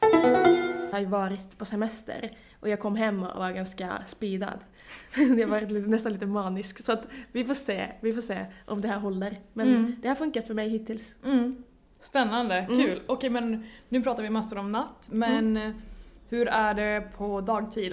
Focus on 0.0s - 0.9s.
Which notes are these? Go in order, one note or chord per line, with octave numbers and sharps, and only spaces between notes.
A4
E4
B3
F#4
F4